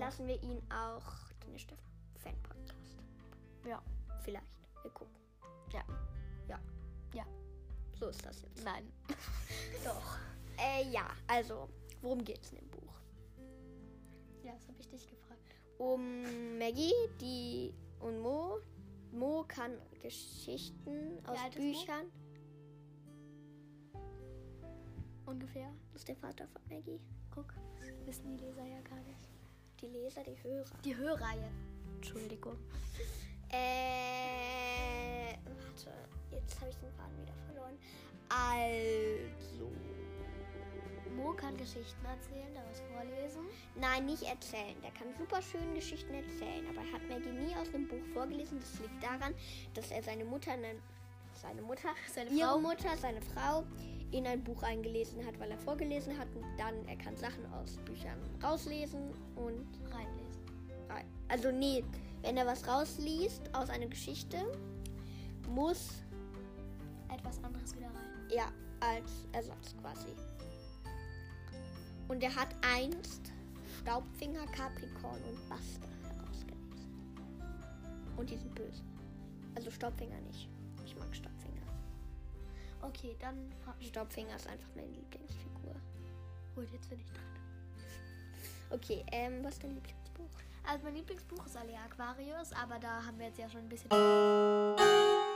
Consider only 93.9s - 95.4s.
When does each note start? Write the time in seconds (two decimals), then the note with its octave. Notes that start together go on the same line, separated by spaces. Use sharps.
93.91 G#3 E5
94.78 F#4 G#4 F#5 G5